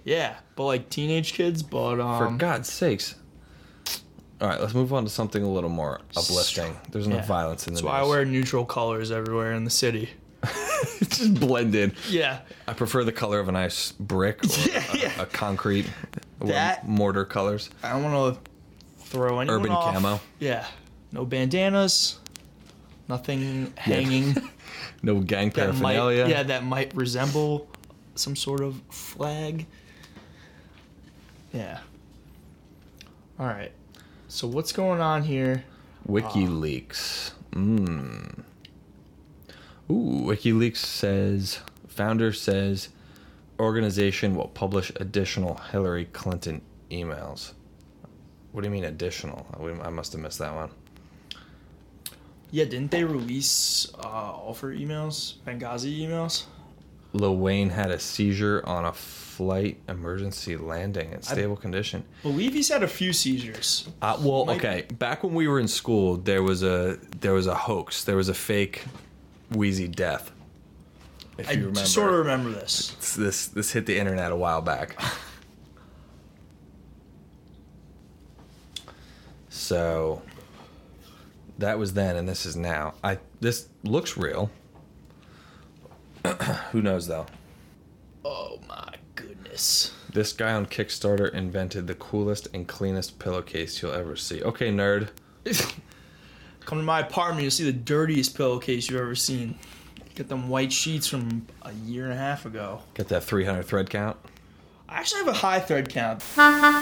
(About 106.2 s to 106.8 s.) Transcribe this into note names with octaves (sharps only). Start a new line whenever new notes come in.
D4
D4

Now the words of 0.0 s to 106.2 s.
Yeah, but like teenage kids. But For um, God's sakes. All right, let's move on to something a little more uplifting. There's no yeah. violence in the That's why I wear neutral colors everywhere in the city. just blend in. Yeah. I prefer the color of a nice brick or Yeah, a, yeah. a concrete or That- mortar colors. I don't want to throw anyone Urban off. camo. Yeah. No bandanas. Nothing hanging. No gang that might, paraphernalia. yeah, that might resemble some sort of flag. Yeah. All right. So what's going on here? WikiLeaks. Mm. Ooh, WikiLeaks says founder says organization will publish additional Hillary Clinton emails. What do you mean additional? I I must have missed that one. Yeah, didn't they release uh, all of her emails, Benghazi emails? Lil Wayne had a seizure on a flight emergency landing in stable condition. Believe he's had a few seizures. Uh, well, Might- okay. Back when we were in school, there was a there was a hoax. There was a fake Weezy death. If I you remember, sort of remember this. It's- this this hit the internet a while back. so that was then, and this is now. I this looks real. Who knows though? Oh my goodness. This guy on Kickstarter invented the coolest and cleanest pillowcase you'll ever see. Okay, nerd. Come to my apartment, you'll see the dirtiest pillowcase you've ever seen. Get them white sheets from a year and a half ago. Get that 300 thread count. I actually have a high thread count.